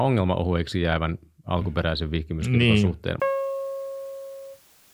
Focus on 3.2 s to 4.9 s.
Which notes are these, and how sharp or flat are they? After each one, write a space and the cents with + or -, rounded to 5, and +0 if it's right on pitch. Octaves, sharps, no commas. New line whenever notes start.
C#5 -30